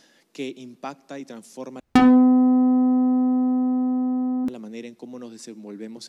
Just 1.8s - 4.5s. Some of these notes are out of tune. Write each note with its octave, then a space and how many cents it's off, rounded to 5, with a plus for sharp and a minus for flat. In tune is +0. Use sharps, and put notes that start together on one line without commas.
B3 +45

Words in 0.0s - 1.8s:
que impacta y transforma